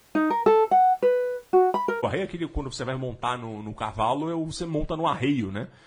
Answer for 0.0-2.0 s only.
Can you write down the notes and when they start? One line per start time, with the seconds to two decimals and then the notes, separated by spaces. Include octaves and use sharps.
0.15 D#4
0.30 A#4
0.46 A4
0.71 F#5
1.02 B4
1.53 F#4
1.74 B5
1.88 A#4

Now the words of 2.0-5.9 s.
O arreio é aquele quando você vai montar no, no cavalo, é você monta no arreio, né?